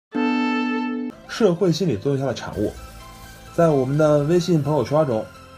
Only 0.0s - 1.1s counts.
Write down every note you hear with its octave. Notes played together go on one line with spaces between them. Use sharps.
B3 D4 A4